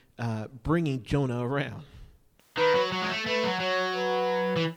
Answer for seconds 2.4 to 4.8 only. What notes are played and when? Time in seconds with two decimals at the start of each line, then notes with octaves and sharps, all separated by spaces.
2.58 D#3 B4
2.75 F#3
2.92 F#3
3.02 G#3
3.10 A3
3.26 A3 B4
3.44 F#3
3.60 F#3 C#5
3.95 B4
4.56 E3